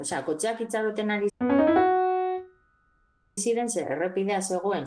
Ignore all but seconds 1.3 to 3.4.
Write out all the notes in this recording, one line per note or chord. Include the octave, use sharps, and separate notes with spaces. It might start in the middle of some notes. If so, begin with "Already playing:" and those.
B3
C#4
D#4
E4
F#4